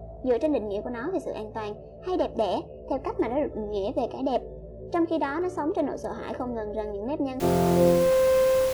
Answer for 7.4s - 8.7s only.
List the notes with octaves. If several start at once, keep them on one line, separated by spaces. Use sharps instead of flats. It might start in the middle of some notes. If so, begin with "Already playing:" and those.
Already playing: F2 C3 F3
C5